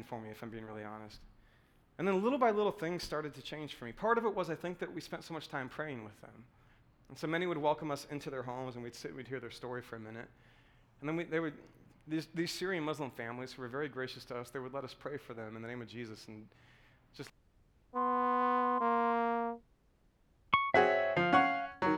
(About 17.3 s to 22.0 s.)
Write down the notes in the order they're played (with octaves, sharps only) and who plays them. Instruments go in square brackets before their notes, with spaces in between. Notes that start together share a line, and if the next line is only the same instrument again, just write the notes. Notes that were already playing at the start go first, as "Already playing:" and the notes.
[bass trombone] B3 [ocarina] C6
[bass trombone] A#3
[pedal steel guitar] C#6
[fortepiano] C4 F#4 G#4 [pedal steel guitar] C#5 E5
[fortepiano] F3 [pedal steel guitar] F5
[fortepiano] C#4 F#5 C#6
D#3 F#3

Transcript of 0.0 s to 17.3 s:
for me, if I'm being really honest. And then little by little things started to change for me. Part of it was I think that we spent so much time praying with them. And so many would welcome us into their homes and we'd sit, we'd hear their story for a minute. And then we, they would, these, these Syrian Muslim families who were very gracious to us, they would let us pray for them in the name of Jesus and just